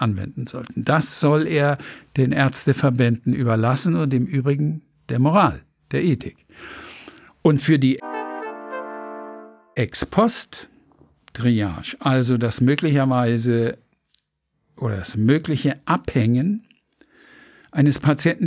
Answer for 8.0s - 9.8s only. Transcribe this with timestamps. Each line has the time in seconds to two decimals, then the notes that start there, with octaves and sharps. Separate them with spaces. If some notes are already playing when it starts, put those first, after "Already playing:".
Already playing: B3 D#4 G4
8.12 A4
8.41 A3 D4 F4 A4
8.70 C5